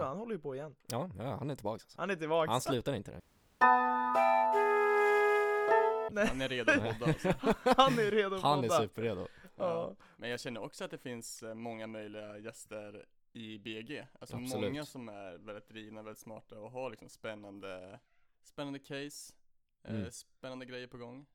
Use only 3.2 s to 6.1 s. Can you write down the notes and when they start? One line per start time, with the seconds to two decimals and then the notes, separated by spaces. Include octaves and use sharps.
3.61 B3 A5 D#6
4.15 E5 G5
4.53 G#4
5.68 A4 E5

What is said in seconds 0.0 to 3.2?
nu, han håller ju på igen Ja, ja, han är tillbaka alltså. Han är tillbaka Han slutar inte.